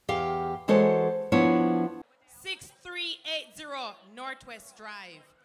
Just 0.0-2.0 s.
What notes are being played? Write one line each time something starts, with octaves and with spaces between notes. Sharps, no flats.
E2 G4 F5 G5
E3 G#3 F#4 A4 C5 C#5
F3 B3 D4 E4 C#5